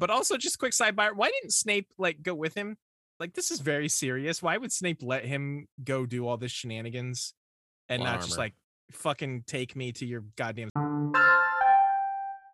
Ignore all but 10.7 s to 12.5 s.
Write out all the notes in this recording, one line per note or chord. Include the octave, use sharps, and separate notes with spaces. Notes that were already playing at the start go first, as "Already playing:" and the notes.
D3
C5 A5 E6 F6 A6
G5